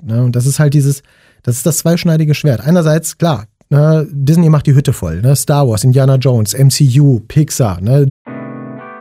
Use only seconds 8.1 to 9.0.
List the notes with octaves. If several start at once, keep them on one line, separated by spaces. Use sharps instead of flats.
A2 C3 D#3 A3 B3 D4
A3 B3 G4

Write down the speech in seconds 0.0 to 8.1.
Ne? Und das ist halt dieses, das ist das zweischneidige Schwert. Einerseits, klar, ne, Disney macht die Hütte voll. Ne? Star Wars, Indiana Jones, MCU, Pixar, ne?